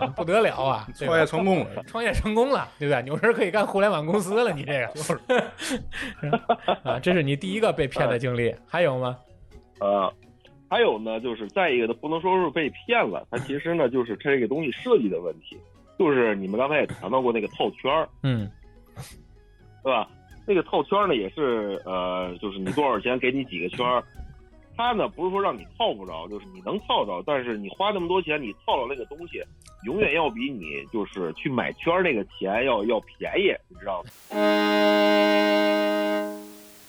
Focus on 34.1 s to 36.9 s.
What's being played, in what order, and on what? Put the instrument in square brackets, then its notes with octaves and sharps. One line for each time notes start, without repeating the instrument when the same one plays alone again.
[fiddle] G#3 D#4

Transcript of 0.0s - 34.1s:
不得了啊！创业成功了，创业成功了，对不对？有人可以干互联网公司了，你这个就是啊，这是你第一个被骗的经历，还有吗？呃，还有呢，就是再一个，它不能说是被骗了，它其实呢就是这个东西设计的问题，就是你们刚才也谈到过那个套圈儿，嗯对吧？那个套圈儿呢也是呃，就是你多少钱给你几个圈儿，它呢不是说让你套不着，就是你能套着，但是你花那么多钱，你套着那个东西，永远要比你就是去买圈儿那个钱要要便宜，你知道吗？